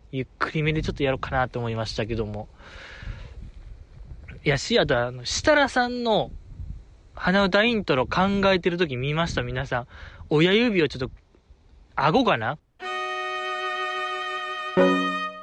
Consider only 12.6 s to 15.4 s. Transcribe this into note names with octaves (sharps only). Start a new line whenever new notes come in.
F#4 D#5
F#3 C#4 B4 D#5